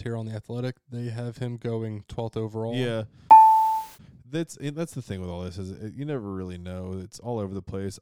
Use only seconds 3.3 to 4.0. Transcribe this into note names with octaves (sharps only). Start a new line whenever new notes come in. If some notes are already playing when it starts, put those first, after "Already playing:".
A5